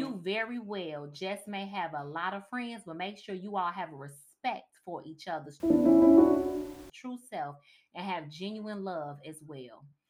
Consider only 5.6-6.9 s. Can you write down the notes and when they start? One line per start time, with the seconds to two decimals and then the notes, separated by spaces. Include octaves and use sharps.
5.63 E4
5.70 B3 D4
5.85 C#4 E4
6.02 C#4 E4
6.18 D4 F#4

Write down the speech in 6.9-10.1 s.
true self and have genuine love as well.